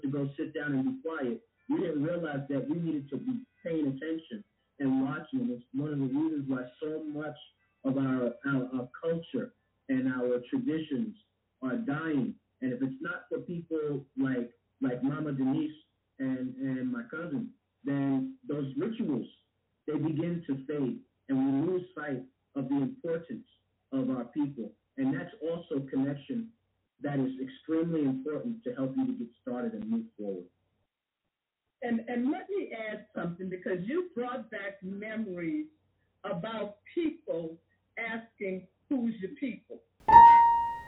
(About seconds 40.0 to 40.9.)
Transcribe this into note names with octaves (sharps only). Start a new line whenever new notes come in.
A5
A#5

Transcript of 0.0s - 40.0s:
to go sit down and be quiet We didn't realize that we needed to be paying attention and watching. It's one of the reasons why so much of our, our, our culture and our traditions are dying. And if it's not for people like like Mama Denise and, and my cousin, then those rituals, they begin to fade and we lose sight of the importance of our people. And that's also connection that is extremely important to help you to get started and move forward. And, and let me add something because you brought back memories about people asking who's your people.